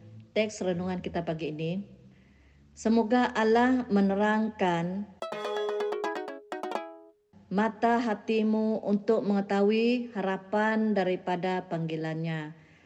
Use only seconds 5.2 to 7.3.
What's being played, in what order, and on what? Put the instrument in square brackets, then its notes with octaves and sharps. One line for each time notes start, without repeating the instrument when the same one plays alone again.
[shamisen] E5
[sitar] G#3 [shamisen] B4 D#5
[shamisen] B4 D#5
C#5 E5
B4 D#5
G#4 B4
F#4 A#4
E4 G#4
D#4 F#4
C#4 E4
D#4 F#4
D#4 F#4
A#4
E4 G#4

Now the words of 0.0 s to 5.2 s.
teks renungan kita pagi ini semoga Allah menerangkan